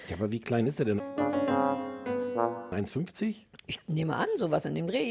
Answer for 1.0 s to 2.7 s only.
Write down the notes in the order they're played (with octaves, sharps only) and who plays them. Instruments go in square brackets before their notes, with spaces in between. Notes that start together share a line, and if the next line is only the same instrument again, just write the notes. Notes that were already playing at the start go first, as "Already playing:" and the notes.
Already playing: [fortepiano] C#4
[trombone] C#3 [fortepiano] D4
[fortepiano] C#4
[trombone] C#3 [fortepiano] C4
[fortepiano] B3
[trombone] A#2